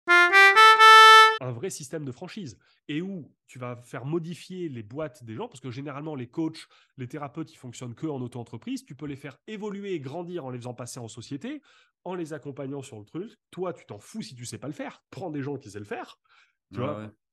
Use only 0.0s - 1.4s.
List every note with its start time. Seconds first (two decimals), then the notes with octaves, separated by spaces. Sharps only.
0.09 F4
0.32 G4
0.56 A4
0.78 A4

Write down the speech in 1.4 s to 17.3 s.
un vrai système de franchise et où tu vas faire modifier les boîtes des gens, parce que généralement les coachs, les thérapeutes, ils fonctionnent que en auto-entreprise, tu peux les faire évoluer et grandir en les faisant passer en société, en les accompagnant sur le truc. Toi, tu t'en fous si tu sais pas le faire, prends des gens qui savent le faire. Tu vois?